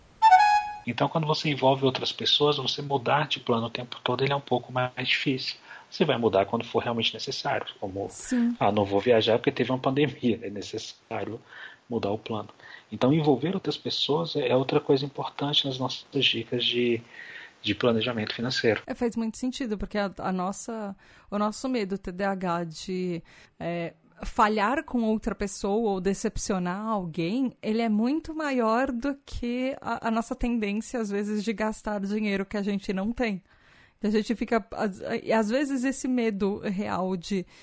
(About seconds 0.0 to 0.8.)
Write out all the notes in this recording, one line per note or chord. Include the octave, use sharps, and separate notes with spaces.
A5
F#5
G#5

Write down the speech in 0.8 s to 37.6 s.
Então, quando você envolve outras pessoas, você mudar de plano o tempo todo ele é um pouco mais difícil. Você vai mudar quando for realmente necessário, como Sim. ah, não vou viajar porque teve uma pandemia, é necessário mudar o plano. Então, envolver outras pessoas é outra coisa importante nas nossas dicas de, de planejamento financeiro. É, faz muito sentido, porque a, a nossa, o nosso medo, TDAH, de é, falhar com outra pessoa ou decepcionar alguém, ele é muito maior do que a, a nossa tendência, às vezes, de gastar dinheiro que a gente não tem. A gente fica. Às, às vezes, esse medo real de